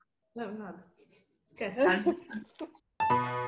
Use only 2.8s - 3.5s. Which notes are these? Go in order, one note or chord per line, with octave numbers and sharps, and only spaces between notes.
A5
B2 B5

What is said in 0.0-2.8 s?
Não, nada. Esquece.